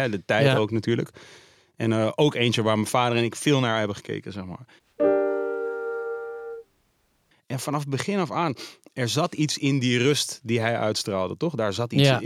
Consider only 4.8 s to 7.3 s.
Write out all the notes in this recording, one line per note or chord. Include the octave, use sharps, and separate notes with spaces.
D4 G4 A#4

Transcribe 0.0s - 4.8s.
Hè? De tijd Ja. ook natuurlijk. En eh, ook eentje waar mijn vader en ik veel naar hebben gekeken, zeg maar.